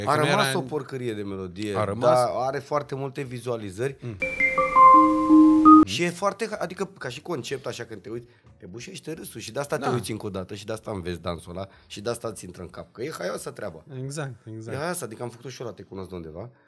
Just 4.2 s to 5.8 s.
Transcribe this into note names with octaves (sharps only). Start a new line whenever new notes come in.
C5 D7
C7
C5 D6
C6
D#4
D#4
D#4 D#6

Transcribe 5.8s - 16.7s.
și e foarte, adică ca și concept, așa când te uiți, te bușește râsul și de asta da. te uiți încă o dată și de asta înveți dansul ăla și de asta îți intră în cap, că e haioasă treaba. Exact, E exact. asta, adică am făcut-o și eu la Te cunosc de undeva